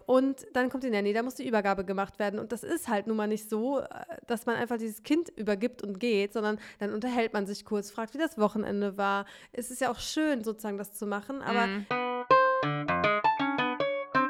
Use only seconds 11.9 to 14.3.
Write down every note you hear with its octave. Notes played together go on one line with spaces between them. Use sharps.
B3
C5
D3
F2
G#3
A5
C#4
B3
C#5
C4